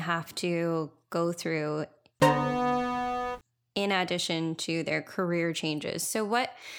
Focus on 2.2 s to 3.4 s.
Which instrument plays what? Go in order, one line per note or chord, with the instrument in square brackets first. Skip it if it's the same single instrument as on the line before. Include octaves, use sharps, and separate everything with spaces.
[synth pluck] D3 C5 A#5 [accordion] B3